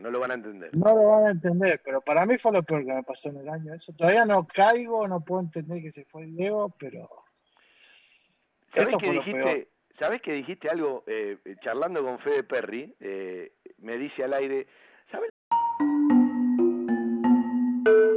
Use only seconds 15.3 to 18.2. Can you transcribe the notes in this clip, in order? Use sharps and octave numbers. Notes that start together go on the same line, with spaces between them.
A#5
D4
B3
F4
A#3
B3
A4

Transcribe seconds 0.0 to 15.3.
no lo van a entender. No lo van a entender, pero para mí fue lo peor que me pasó en el año. Eso todavía no caigo, no puedo entender que se fue Diego, pero ¿Sabés eso que fue lo peor. dijiste, ¿sabés que dijiste algo eh, charlando con Fede Perry? eh, me dice al aire, ¿sabés